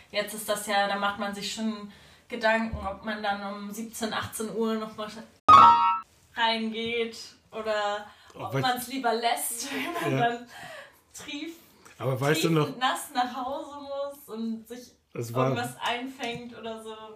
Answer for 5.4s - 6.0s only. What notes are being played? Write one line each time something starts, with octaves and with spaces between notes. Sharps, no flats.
A#5 C#6 D#6 E6